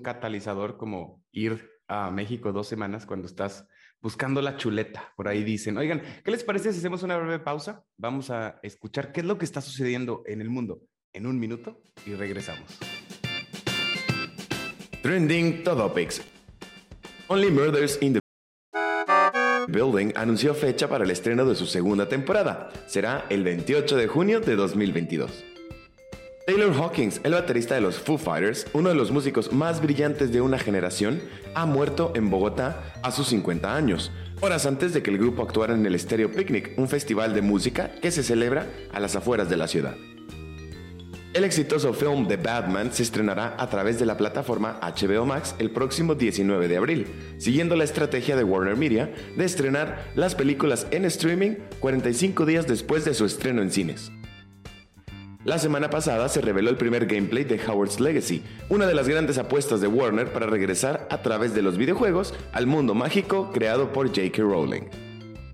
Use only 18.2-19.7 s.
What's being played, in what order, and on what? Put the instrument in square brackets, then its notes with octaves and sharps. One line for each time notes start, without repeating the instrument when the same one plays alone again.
[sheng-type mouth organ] E4 G#4 F#5
[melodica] F#3 G4 D5 [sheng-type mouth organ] D4 F5 D#6
[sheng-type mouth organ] B3 C#6 [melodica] C#5 G5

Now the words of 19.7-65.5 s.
Building anunció fecha para el estreno de su segunda temporada. Será el 28 de junio de 2022. Taylor Hawkins, el baterista de los Foo Fighters, uno de los músicos más brillantes de una generación, ha muerto en Bogotá a sus 50 años, horas antes de que el grupo actuara en el Stereo Picnic, un festival de música que se celebra a las afueras de la ciudad. El exitoso film The Batman se estrenará a través de la plataforma HBO Max el próximo 19 de abril, siguiendo la estrategia de Warner Media de estrenar las películas en streaming 45 días después de su estreno en cines. La semana pasada se reveló el primer gameplay de Howard's Legacy, una de las grandes apuestas de Warner para regresar a través de los videojuegos al mundo mágico creado por J.K. Rowling.